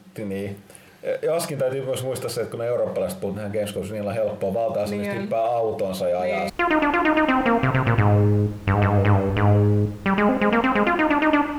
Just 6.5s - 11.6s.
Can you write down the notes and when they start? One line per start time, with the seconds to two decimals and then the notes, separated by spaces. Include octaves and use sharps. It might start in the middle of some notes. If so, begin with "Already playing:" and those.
6.59 F4
6.71 D#4
6.82 D4
6.93 F4
7.05 D#4
7.17 D#4
7.28 C4
7.46 A#3
7.63 C3
7.74 C3
7.87 A#2
7.98 G#2
8.67 G2
8.75 G#2
8.82 G2
8.90 G#2
8.97 G2
9.05 G#2
9.13 G2
9.37 G#2
10.06 G3
10.18 G#3
10.29 C4
10.41 G#3
10.53 A#3
10.64 C4
10.75 G#3
10.87 F4
10.99 D#4
11.10 D4
11.22 D#4
11.33 D4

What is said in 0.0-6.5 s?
niin. Joskin täytyy myös muistaa se, että kun ne eurooppalaiset puhut tähän Gamescomissa, niin niillä on helppoa valtaa niin hyppää autonsa ja ajaa niin.